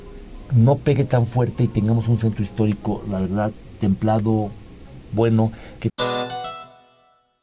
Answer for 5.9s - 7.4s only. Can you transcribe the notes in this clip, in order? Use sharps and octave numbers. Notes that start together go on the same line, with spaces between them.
B2 G#3 B3 D4 A5
A5
F#5
E5